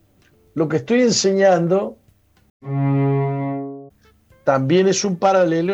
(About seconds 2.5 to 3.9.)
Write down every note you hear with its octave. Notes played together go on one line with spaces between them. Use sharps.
C#3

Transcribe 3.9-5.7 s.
también es un paralelo